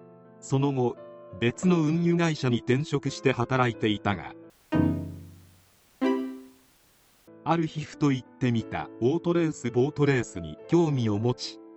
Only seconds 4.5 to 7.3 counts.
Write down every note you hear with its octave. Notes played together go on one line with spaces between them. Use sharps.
F#2 A2 C#3 E3 B3 D#4
C4 E4 G4 B5